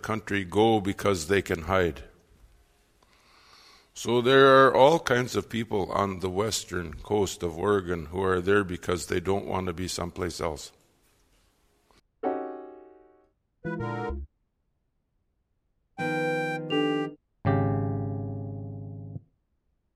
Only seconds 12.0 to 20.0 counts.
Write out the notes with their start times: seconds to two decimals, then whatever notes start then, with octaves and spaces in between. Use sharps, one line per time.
12.23 C#4 D#4 F#4 G4 A4
13.65 E3 G#3 E4 F4 B4
13.80 A#2 D3 A#4
14.09 C#2
15.98 D#3 F3 B3 G5
16.70 D4 G4 A4 F7
17.45 G#1 C#3 G4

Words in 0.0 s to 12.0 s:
country go because they can hide. So there are all kinds of people on the western coast of Oregon who are there because they don't want to be someplace else.